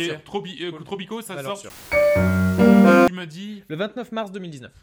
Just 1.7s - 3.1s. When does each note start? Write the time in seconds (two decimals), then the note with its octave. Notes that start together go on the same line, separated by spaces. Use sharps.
1.92 D5 C#7
2.15 F#2
2.58 G3 A#3
2.84 F3 C4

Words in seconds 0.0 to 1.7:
sûre. Tropi- euh, Tropico, ça Valeur sort, sûre.